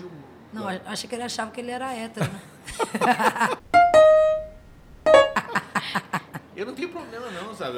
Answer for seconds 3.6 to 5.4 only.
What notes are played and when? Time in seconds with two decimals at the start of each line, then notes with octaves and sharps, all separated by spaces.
3.74 F5
3.94 D#5
5.06 D#5
5.14 C#5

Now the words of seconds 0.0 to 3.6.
o- Não, achei que ele achava que ele era hétero, né?